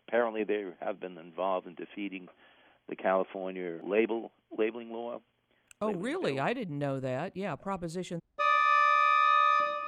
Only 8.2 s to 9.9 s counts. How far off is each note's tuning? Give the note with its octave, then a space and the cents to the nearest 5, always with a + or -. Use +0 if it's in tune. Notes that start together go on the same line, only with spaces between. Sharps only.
D5 +0 D#6 +0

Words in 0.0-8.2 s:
apparently, they have been involved in defeating the California label labeling law. Oh, Labeling really? bill. I didn't know that. Yeah, Proposition